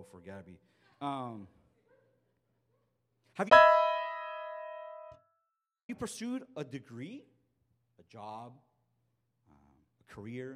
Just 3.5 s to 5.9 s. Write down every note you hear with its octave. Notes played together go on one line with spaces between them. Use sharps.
D#5 E5 B5 E6 G#6